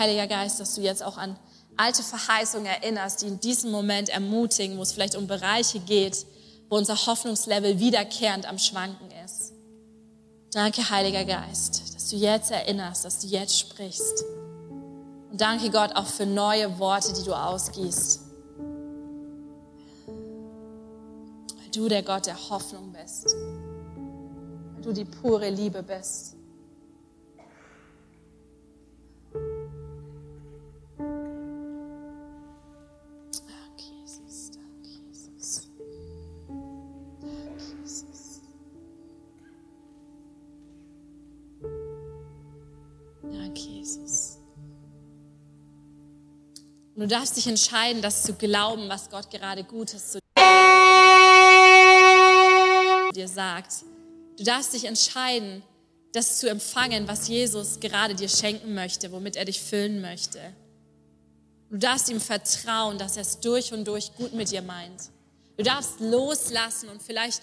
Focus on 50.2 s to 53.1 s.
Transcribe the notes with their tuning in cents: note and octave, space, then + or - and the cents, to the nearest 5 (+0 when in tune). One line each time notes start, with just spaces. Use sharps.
F#4 +20